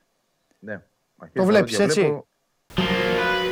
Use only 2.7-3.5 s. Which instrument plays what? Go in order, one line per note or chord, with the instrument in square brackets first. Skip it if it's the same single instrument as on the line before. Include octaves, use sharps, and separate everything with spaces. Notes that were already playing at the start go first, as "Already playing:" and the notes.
[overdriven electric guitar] F3 A#3 [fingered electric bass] F#3
[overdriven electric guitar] B4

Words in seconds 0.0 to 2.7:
Ναι. Μα και Το τα βλέπεις, δόντια έτσι; βλέπω.